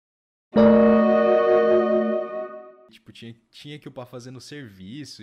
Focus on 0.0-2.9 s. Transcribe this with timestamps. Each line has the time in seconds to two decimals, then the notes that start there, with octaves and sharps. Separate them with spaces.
0.56 A3 F#4 A#4 D5 D#5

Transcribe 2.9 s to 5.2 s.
tipo, tinha, tinha que upar fazendo serviço